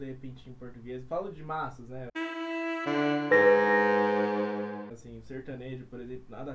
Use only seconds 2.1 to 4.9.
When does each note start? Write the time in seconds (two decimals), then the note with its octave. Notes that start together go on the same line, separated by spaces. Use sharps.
2.16 E4
2.86 D3
3.31 G#2 B4 A#6